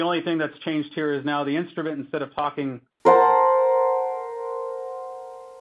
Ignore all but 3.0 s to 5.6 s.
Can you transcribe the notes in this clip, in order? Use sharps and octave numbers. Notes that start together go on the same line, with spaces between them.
A#4 C5 F#5 A5